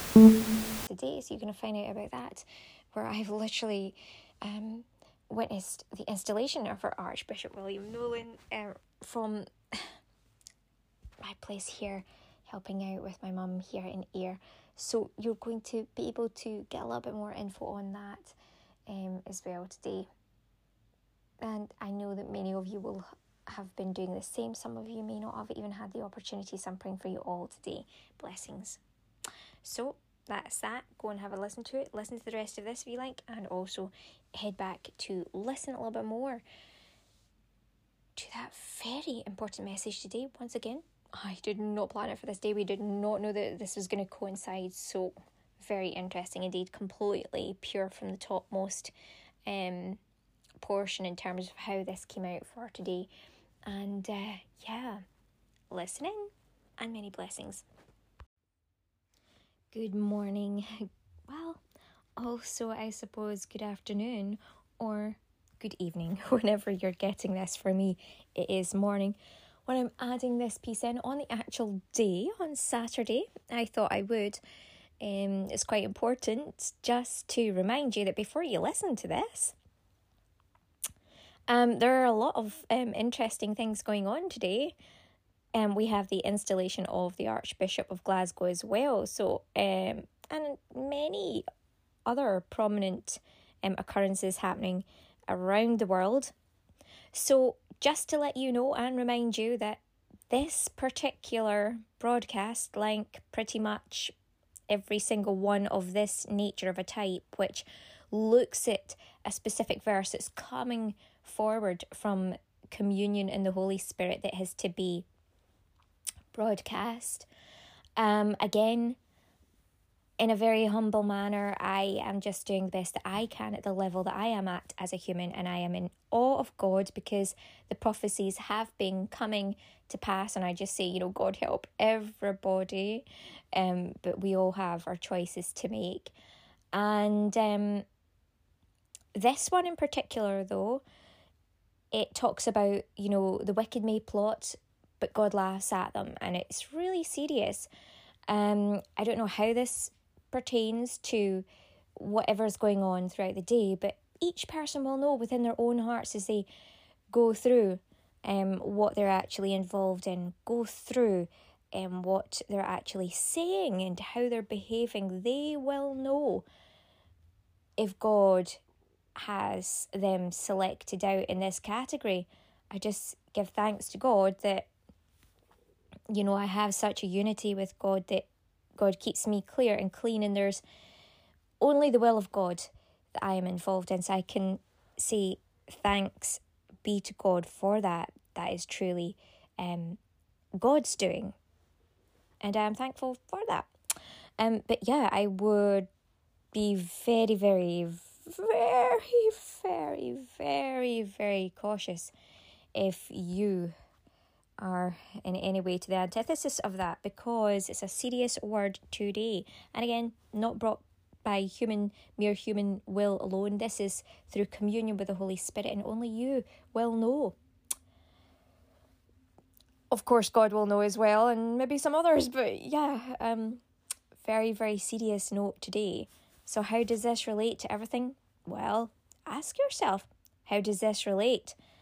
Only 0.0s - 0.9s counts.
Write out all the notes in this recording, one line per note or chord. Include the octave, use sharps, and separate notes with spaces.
A3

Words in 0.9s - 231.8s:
today, so you're going to find out about that, where I've literally um, witnessed the installation of our Archbishop William Nolan uh, from my place here helping out with my mum here in Ayr. So you're going to be able to get a little bit more info on that um, as well today. And I know that many of you will have been doing the same. Some of you may not have even had the opportunity. So I'm praying for you all today. Blessings. So that's that. Go and have a listen to it. Listen to the rest of this if you like, and also head back to listen a little bit more to that very important message today. Once again, I did not plan it for this day. We did not know that this was going to coincide. So, very interesting indeed. Completely pure from the topmost um, portion in terms of how this came out for today. And uh, yeah, listening and many blessings. Good morning. Well, also, I suppose, good afternoon or good evening whenever you're getting this. For me, it is morning when I'm adding this piece in on the actual day, on Saturday, I thought I would. Um, it's quite important just to remind you that before you listen to this, Um, there are a lot of um, interesting things going on today. Um, we have the installation of the Archbishop of Glasgow as well. So, um, and many other prominent um, occurrences happening around the world. So, just to let you know and remind you that this particular broadcast, like pretty much every single one of this nature of a type, which looks at a specific verse that's coming forward from communion in the Holy Spirit that has to be broadcast. Um, again, in a very humble manner, I am just doing the best that I can at the level that I am at as a human, and I am in awe of God because the prophecies have been coming to pass. And I just say, you know, God help everybody, um, but we all have our choices to make. And um, this one in particular, though, it talks about, you know, the wicked may plot, but God laughs at them, and it's really serious. Um, I don't know how this pertains to whatever's going on throughout the day, but each person will know within their own hearts as they go through um, what they're actually involved in, go through um, what they're actually saying and how they're behaving. They will know if God has them selected out in this category. I just give thanks to God that, you know, I have such a unity with God that God keeps me clear and clean, and there's only the will of God that I am involved in. So I can say thanks be to God for that. That is truly um, God's doing. And I'm thankful for that. Um, but yeah, I would be very, very, very, very, very, very cautious if you are in any way to the antithesis of that because it's a serious word today. And again, not brought by human, mere human will alone. This is through communion with the Holy Spirit, and only you will know. Of course, God will know as well, and maybe some others, but yeah, um, very, very serious note today. So, how does this relate to everything? Well, ask yourself, how does this relate